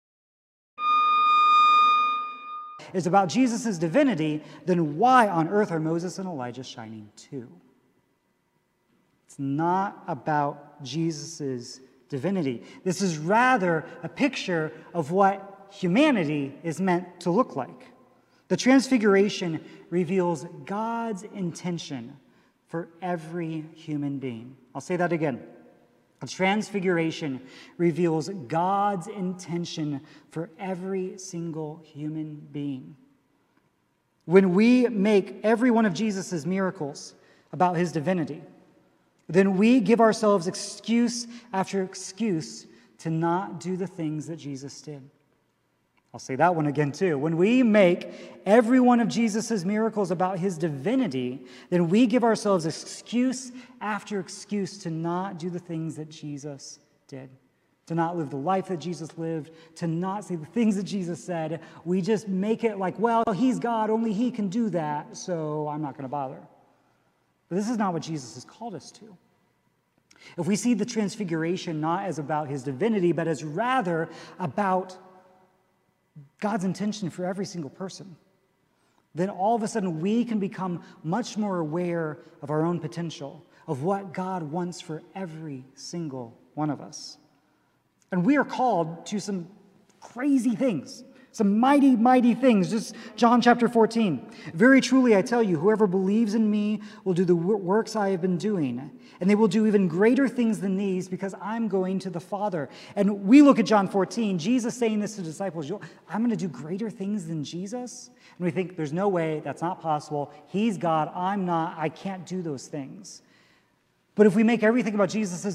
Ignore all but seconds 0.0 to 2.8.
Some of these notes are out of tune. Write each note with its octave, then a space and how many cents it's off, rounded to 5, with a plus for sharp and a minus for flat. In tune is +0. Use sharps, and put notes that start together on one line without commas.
D#6 -30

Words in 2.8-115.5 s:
is about Jesus' divinity, then why on earth are Moses and Elijah shining too? It's not about Jesus' divinity. This is rather a picture of what humanity is meant to look like. The Transfiguration reveals God's intention for every human being. I'll say that again. Transfiguration reveals God's intention for every single human being. When we make every one of Jesus' miracles about his divinity, then we give ourselves excuse after excuse to not do the things that Jesus did. I'll say that one again too. When we make every one of Jesus' miracles about his divinity, then we give ourselves excuse after excuse to not do the things that Jesus did, to not live the life that Jesus lived, to not say the things that Jesus said. We just make it like, well, he's God, only he can do that, so I'm not going to bother. But this is not what Jesus has called us to. If we see the transfiguration not as about his divinity, but as rather about God's intention for every single person, then all of a sudden we can become much more aware of our own potential, of what God wants for every single one of us. And we are called to some crazy things. Some mighty, mighty things. Just John chapter 14. Very truly, I tell you, whoever believes in me will do the works I have been doing, and they will do even greater things than these because I'm going to the Father. And we look at John 14, Jesus saying this to disciples I'm going to do greater things than Jesus? And we think, there's no way, that's not possible. He's God, I'm not, I can't do those things. But if we make everything about Jesus'